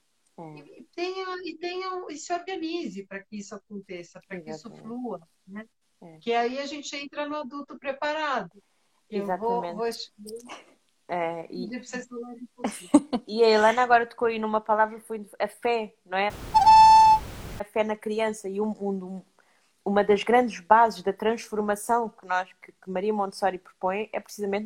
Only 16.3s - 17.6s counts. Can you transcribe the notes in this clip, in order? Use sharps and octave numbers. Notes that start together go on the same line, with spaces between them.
A5
G5
A5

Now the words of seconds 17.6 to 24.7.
A fé na criança e um, um, uma das grandes bases da transformação que, nós, que, que, Maria Montessori propõe é precisamente